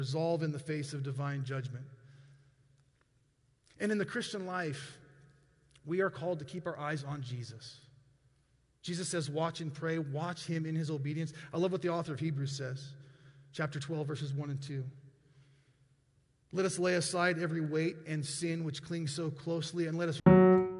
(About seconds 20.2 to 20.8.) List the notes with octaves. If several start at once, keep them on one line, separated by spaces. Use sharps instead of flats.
F#3